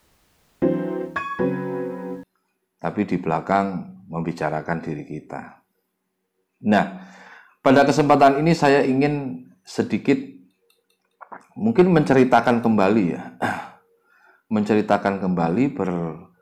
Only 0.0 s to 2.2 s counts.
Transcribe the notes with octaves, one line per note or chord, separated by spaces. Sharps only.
E3 F#3 C4 D4 C5
C#6 G#6 D#7
C#3 F#3 C4 C#4 B4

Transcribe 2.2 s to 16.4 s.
tapi di belakang membicarakan diri kita. Nah pada kesempatan ini saya ingin sedikit mungkin menceritakan kembali ya. Menceritakan kembali ber